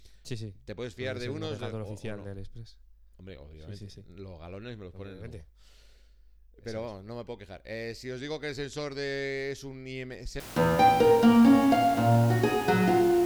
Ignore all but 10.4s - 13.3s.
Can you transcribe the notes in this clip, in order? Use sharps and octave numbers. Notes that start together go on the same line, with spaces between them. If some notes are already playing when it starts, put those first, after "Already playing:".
E2
G5
A#4
A#3
C#4
F5
A#2
F#4
G#4
F#3
F4